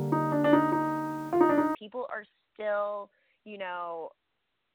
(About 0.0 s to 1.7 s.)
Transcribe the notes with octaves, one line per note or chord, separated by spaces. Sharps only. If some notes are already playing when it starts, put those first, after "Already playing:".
Already playing: D3 G3 A#3
D#4
D4
D4
D#4
D#4
F4
D#4
D4
D#4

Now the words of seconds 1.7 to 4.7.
People are still you know